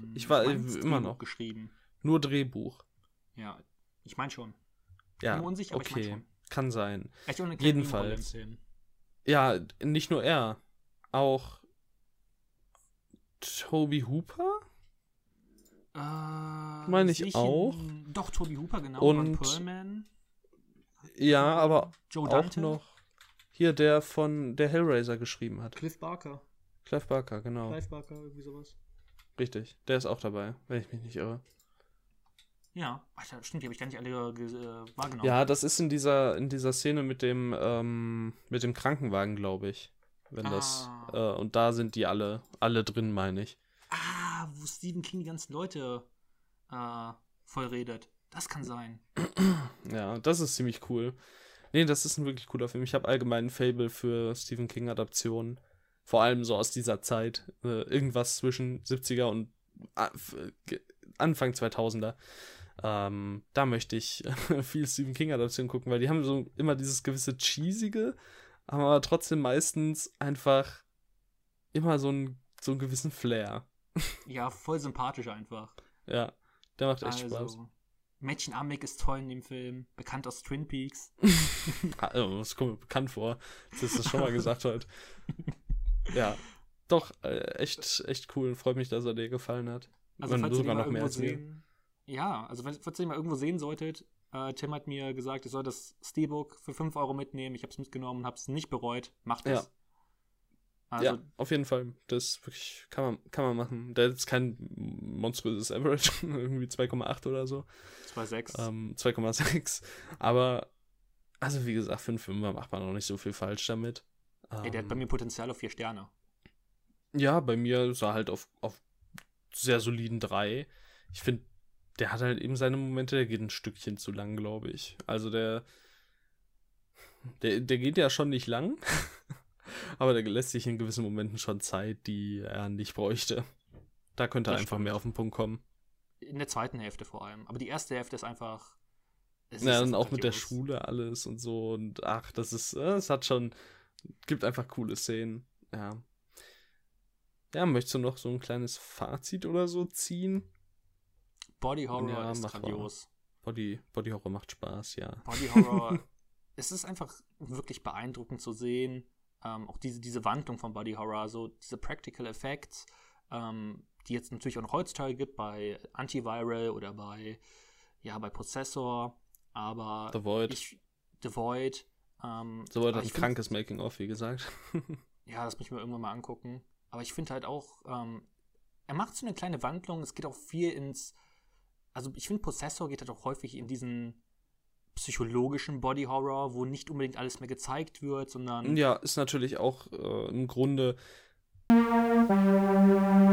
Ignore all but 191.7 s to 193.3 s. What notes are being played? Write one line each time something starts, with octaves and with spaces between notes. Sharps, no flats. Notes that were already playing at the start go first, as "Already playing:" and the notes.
Already playing: A#3
G3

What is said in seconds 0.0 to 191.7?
Ich war es ist immer Drehbuch noch. geschrieben. Nur Drehbuch? Ja, ich meine schon. Ja, Bin mir unsicher, aber ich mein okay, schon. kann sein. Echt eine Jedenfalls. Ja, nicht nur er, auch Toby Hooper? Äh, Meine ich sehe auch. in- Doch, Toby Hooper, genau. Und- Ron Perlman. Ja, aber Joe auch noch hier der von der Hellraiser geschrieben hat. Cliff Barker. Clive Barker, genau. Clive Barker, irgendwie sowas. Richtig. Der ist auch dabei, wenn ich mich nicht irre. Ja, Alter, stimmt, die habe ich gar nicht alle äh, wahrgenommen. Ja, das ist in dieser, in dieser Szene mit dem, ähm, mit dem Krankenwagen, glaube ich. Wenn das, Ah. äh, und da sind die alle, alle drin, meine ich. Ah, wo Stephen King die ganzen Leute äh, voll redet. Das kann sein. Ja, das ist ziemlich cool. Nee, das ist ein wirklich cooler Film. Ich habe allgemein ein Fable für Stephen King Adaptionen. Vor allem so aus dieser Zeit. Äh, irgendwas zwischen 70er und Anfang 2000er. Ähm, da möchte ich viel Stephen King Adaptionen gucken, weil die haben so immer dieses gewisse cheesige, aber trotzdem meistens einfach immer so einen, so einen gewissen Flair. Ja, voll sympathisch einfach. Ja, der macht echt Spaß. Also, Mädchen Amek ist toll in dem Film. Bekannt aus Twin Peaks. Oh, Das kommt mir bekannt vor, dass das schon mal gesagt hast. Ja, doch, äh, echt, echt cool. Freut mich, dass er dir gefallen hat. Also, Und falls sogar noch mehr als mir. Ja, also, wenn- falls ihr den mal irgendwo sehen solltet, äh, Tim hat mir gesagt, ich soll das Steelbook für 5 Euro mitnehmen. Ich habe es mitgenommen und habe es nicht bereut. Macht es. Ja. Also, ja, auf jeden Fall. Das wirklich kann man, kann man machen. Der jetzt kein monströses Average, irgendwie 2,8 oder so. 2,6. Ähm, 2,6. Aber, also wie gesagt, für einen Fünfer macht man auch nicht so viel falsch damit. Ey, der hat bei Ähm, mir Potenzial auf 4 Sterne. Ja, bei mir sah halt auf, auf sehr soliden drei. Ich finde, der hat halt eben seine Momente, der geht ein Stückchen zu lang, glaube ich. Also der, der, der geht ja schon nicht lang, aber der lässt sich in gewissen Momenten schon Zeit, die er nicht bräuchte. Da könnte Das einfach stimmt. mehr auf den Punkt kommen. In der zweiten Hälfte vor allem. Aber die erste Hälfte ist einfach. Ja, ist dann auch mit der. Schule alles und so und ach, das ist, äh, es hat schon, gibt einfach coole Szenen, ja. Ja, möchtest du noch so ein kleines Fazit oder so ziehen? Body Horror Ja, ist grandios. Body, Body Horror macht Spaß, ja. Body Horror. es ist einfach wirklich beeindruckend zu sehen. Ähm, auch diese, diese Wandlung von Body Horror, so diese Practical Effects, ähm, die jetzt natürlich auch noch heutzutage gibt bei Antiviral oder bei, ja, bei Prozessor. Aber The Void. ich, The Void. Ähm, war aber das ein krankes Making-of, wie gesagt. Ja, das muss ich mir irgendwann mal angucken. Aber ich finde halt auch, ähm, er macht so eine kleine Wandlung. Es geht auch viel ins. Also, ich finde, Possessor geht halt auch häufig in diesen psychologischen Body Horror, wo nicht unbedingt alles mehr gezeigt wird, sondern. ja, ist natürlich auch äh, im Grunde